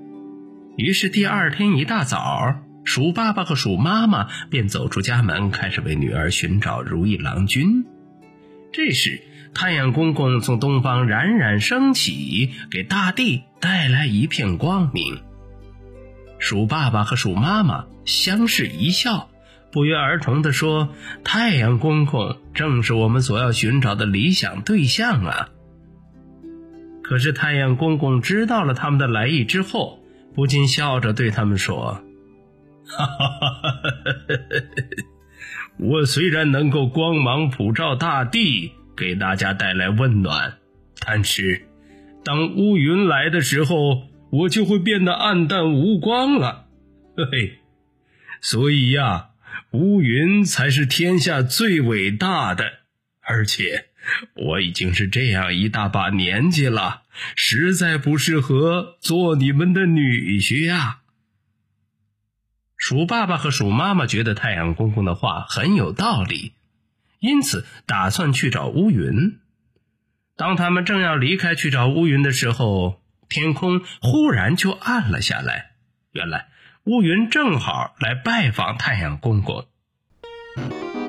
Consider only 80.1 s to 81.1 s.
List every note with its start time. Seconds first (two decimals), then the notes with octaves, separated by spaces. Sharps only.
80.24 A#4
80.57 G1 C#2 B2 F#6
80.71 D#2 F#4 A6
80.82 F4 G4
80.94 G#2 B3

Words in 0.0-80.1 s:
于是第二天一大早。鼠爸爸和鼠妈妈便走出家门，开始为女儿寻找如意郎君。这时，太阳公公从东方冉冉升起，给大地带来一片光明。鼠爸爸和鼠妈妈相视一笑，不约而同地说：“太阳公公正是我们所要寻找的理想对象啊！”可是，太阳公公知道了他们的来意之后，不禁笑着对他们说。哈哈哈哈哈！我虽然能够光芒普照大地，给大家带来温暖，但是当乌云来的时候，我就会变得暗淡无光了。嘿嘿，所以呀，乌云才是天下最伟大的。而且我已经是这样一大把年纪了，实在不适合做你们的女婿呀。鼠爸爸和鼠妈妈觉得太阳公公的话很有道理，因此打算去找乌云。当他们正要离开去找乌云的时候，天空忽然就暗了下来。原来乌云正好来拜访太阳公公。